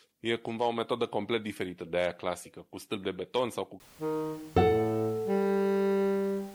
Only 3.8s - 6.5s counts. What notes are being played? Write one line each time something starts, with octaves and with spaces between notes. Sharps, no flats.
D#3
A2 A4 F#5
G3